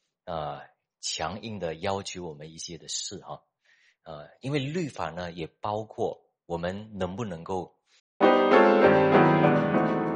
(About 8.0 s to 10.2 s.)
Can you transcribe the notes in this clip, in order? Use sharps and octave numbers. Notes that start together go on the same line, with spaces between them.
G3 B3 D#4 G4 C5
G#3 C4 F4 A4 C#5
G2 D#3 G3 C4
D#3 F#3 B3 E4 G#4
E2 B2 G#3 B3 D4
E3 A3 C4 D#4 F#4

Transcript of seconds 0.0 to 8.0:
呃强硬的要求我们一些的事哈，呃，因为律法呢也包括我们能不能够